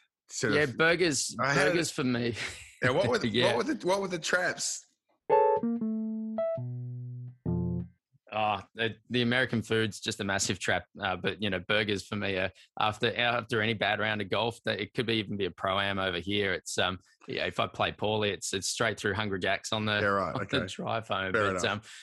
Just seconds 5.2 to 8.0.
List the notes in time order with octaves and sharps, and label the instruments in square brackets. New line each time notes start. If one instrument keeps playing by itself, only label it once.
[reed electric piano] G#4 A4 B4 C#5 A5
A#3
A3
E5
B2
F2 B2 F3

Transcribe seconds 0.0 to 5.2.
sort yeah, of, burgers. Burgers for me. Yeah, what were the, yeah. what were the what were the traps?